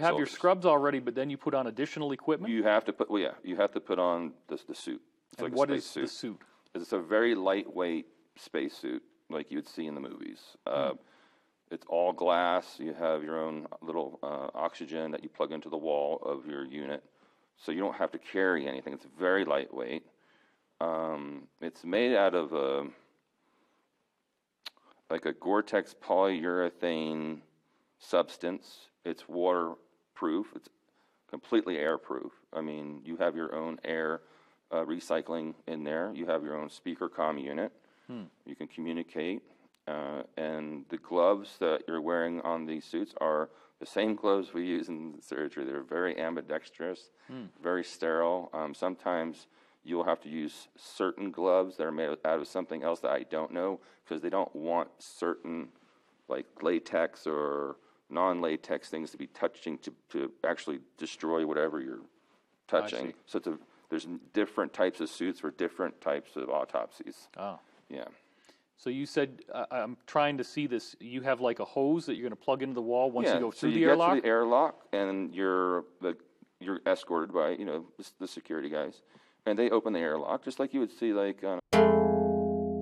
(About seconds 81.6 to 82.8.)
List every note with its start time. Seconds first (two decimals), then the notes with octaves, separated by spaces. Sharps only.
81.73 F2 G#3 A3 B5 C6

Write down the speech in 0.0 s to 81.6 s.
have your scrubs already, but then you put on additional equipment. You have to put, well, yeah, you have to put on the, the suit. It's and like a what space is the suit? It's a very lightweight spacesuit, like you would see in the movies. Hmm. Uh, it's all glass. You have your own little uh, oxygen that you plug into the wall of your unit, so you don't have to carry anything. It's very lightweight. Um, it's made out of a like a Gore-Tex polyurethane substance. It's waterproof. It's completely airproof. I mean, you have your own air uh, recycling in there. You have your own speaker comm unit. You can communicate. Uh, and the gloves that you're wearing on these suits are the same gloves we use in surgery. They're very ambidextrous, very sterile. Um, sometimes you'll have to use certain gloves that are made out of something else that I don't know because they don't want certain like latex or non-latex things to be touching to, to actually destroy whatever you're touching. see. So it's a, there's different types of suits for different types of autopsies. Oh. Yeah. So you said uh, I'm trying to see this. You have like a hose that you're going to plug into the wall once yeah. you go through so you the get airlock. to the airlock, and you're the you're escorted by you know the, the security guys, and they open the airlock just like you would see like on